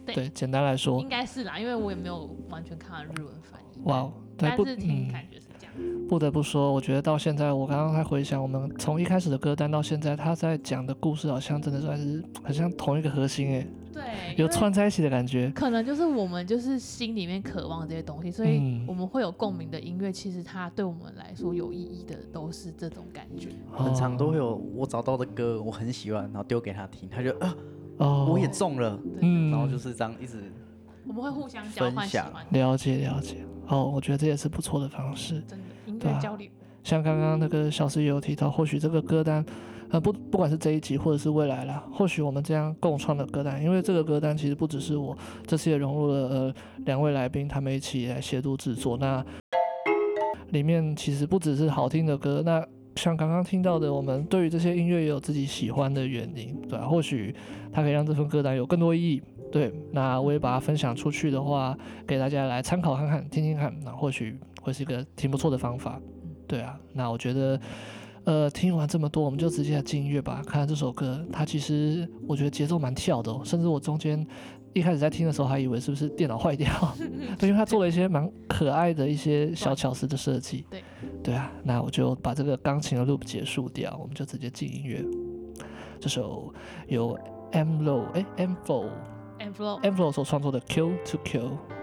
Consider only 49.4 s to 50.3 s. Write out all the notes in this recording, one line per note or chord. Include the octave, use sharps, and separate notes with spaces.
C5 E5 F5 A5
E4 F4 G#4 G#5
D#5 A5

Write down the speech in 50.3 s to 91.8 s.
里面其实不只是好听的歌，那像刚刚听到的，我们对于这些音乐也有自己喜欢的原因，对啊，或许它可以让这份歌单有更多意义。对，那我也把它分享出去的话，给大家来参考看看、听听看，那或许会是一个挺不错的方法。对啊，那我觉得，呃，听完这么多，我们就直接来进音乐吧。看看这首歌，它其实我觉得节奏蛮跳的哦，甚至我中间一开始在听的时候，还以为是不是电脑坏掉，对，因为它做了一些蛮可爱的一些小巧思的设计。对，对啊，那我就把这个钢琴的 loop 结束掉，我们就直接进音乐。这首由 M Low 哎 M Flow And flow，M Flow 所创作的 Kill to Kill，